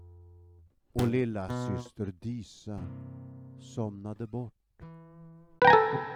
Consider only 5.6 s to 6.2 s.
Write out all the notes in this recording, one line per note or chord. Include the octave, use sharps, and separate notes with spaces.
A4 B4 G5 G#5 A#5